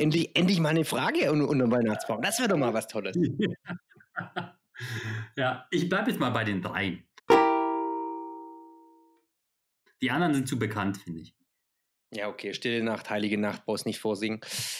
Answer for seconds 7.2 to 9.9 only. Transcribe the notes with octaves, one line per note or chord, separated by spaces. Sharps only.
E4 G4 A#4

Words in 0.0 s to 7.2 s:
Endlich, endlich mal eine Frage unter Weihnachtsbaum. Das wäre doch mal was Tolles. ja, ich bleibe jetzt mal bei den dreien.